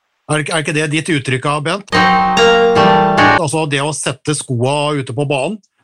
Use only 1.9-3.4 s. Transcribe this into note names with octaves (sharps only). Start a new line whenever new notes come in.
F#3 C4 D#4 D#5
A#3 A#5
E3 G3 A3
A2 G#3 D4 F#4 G4 A#5